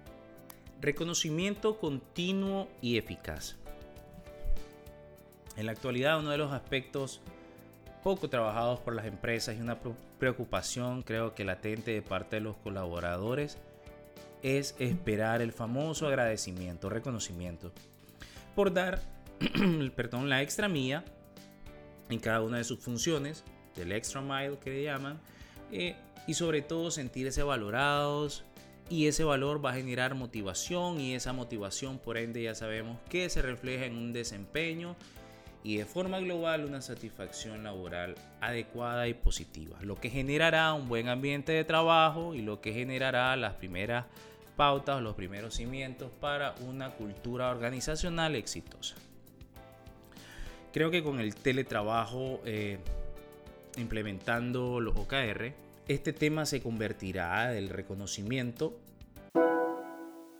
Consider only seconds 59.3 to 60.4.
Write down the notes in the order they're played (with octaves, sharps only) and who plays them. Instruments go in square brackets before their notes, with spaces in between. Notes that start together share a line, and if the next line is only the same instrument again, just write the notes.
[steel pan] C#4 E4 B4 F#5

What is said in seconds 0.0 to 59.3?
Reconocimiento continuo y eficaz. En la actualidad uno de los aspectos poco trabajados por las empresas y una preocupación creo que latente de parte de los colaboradores es esperar el famoso agradecimiento, reconocimiento por dar perdón, la extra mía en cada una de sus funciones, del extra mile que le llaman, eh, y sobre todo sentirse valorados y ese valor va a generar motivación y esa motivación por ende ya sabemos que se refleja en un desempeño y de forma global una satisfacción laboral adecuada y positiva, lo que generará un buen ambiente de trabajo y lo que generará las primeras pautas los primeros cimientos para una cultura organizacional exitosa. Creo que con el teletrabajo eh, implementando los OKR, este tema se convertirá del reconocimiento